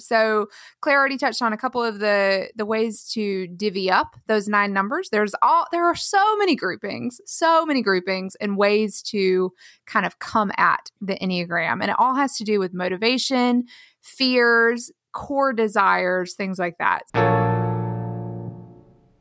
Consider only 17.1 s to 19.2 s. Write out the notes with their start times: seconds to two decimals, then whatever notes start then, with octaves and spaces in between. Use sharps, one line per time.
17.14 A#1 A#2 F#3 A#3 A4 C#5